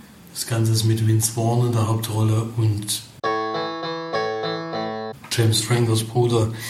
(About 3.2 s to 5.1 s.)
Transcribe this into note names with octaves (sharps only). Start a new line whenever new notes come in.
A2 C#5
E3
E3
A2 C#5
E3
A2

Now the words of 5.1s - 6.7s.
James Francos Bruder